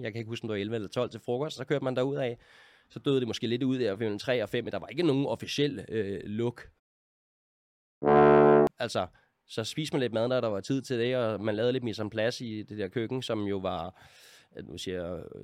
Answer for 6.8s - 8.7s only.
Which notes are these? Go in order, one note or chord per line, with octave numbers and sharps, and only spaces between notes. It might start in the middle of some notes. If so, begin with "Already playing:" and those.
D2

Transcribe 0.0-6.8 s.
Jeg kan ikke huske, om det var 11 eller 12 til frokost. Så kørte man derud af. Så døde det måske lidt ud der mellem 3 og 5, men der var ikke nogen officiel øh, luk.